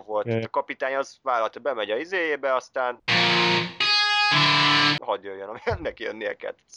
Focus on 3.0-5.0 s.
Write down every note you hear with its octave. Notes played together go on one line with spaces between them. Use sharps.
F2 A#2
G#4
D3 E4